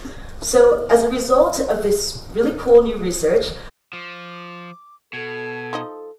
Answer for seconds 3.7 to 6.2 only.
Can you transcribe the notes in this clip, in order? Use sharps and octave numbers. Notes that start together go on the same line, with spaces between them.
F3 D6
B2 A4 G#6
F3 D#4 D#5